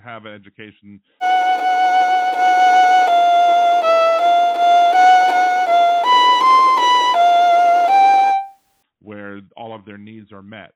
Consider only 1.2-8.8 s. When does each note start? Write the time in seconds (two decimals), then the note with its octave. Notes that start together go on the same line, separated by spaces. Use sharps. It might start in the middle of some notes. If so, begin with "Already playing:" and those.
Already playing: F#5
1.63 F#5
2.37 F#5
3.11 F5
3.84 E5
4.21 F5
4.58 F5
4.95 F#5
5.32 F#5
5.69 F5
6.06 B5
6.43 C6
6.80 B5
7.17 F5
7.91 G5